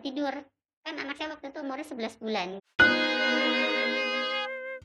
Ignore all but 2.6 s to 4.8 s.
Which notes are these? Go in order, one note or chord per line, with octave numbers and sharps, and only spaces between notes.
B3 D#4 G#4 C5 F#6